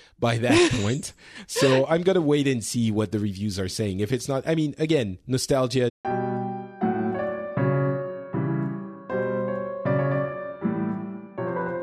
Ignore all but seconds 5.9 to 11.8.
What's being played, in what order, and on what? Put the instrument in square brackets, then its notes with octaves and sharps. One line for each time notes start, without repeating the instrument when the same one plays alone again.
[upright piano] B2 G3 G5
A2 F#3 F#5
C#5
D5
C#3 F#3 C#5
C#3 E3 G3
B2 G3 C5
C#5
C#3 F#3 D5
C#5
D5
A2 E3 G3
C3 F3 C#5
C5
B4
C5